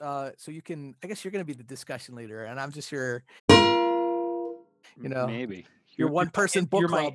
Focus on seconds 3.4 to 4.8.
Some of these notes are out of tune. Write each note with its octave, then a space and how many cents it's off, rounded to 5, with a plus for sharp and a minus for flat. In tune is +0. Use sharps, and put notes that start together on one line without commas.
F4 -25 A#4 +35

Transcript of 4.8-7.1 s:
you know, maybe you're, you're one person book You're club.